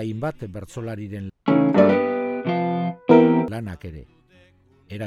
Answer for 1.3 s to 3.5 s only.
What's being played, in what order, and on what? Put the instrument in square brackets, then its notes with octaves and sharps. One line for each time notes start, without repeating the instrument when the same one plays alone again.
[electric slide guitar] C#3 E3 A3 [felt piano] C#4 D#4
[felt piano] G2 A#3 D5 [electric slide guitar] F#3 A3
[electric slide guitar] B3 G4 [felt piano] B4
[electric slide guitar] C3 F3 F4
[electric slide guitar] E3 C4 G4 [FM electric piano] B3 E4 A#4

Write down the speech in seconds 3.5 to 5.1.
lanak ere. Era